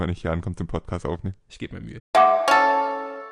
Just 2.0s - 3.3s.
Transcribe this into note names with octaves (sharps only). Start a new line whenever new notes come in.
G#3 E5 F#5 D6
C#4 A4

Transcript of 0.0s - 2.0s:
wenn ich hier ankomme zum Podcast aufnehmen. Ich gebe mir Mühe.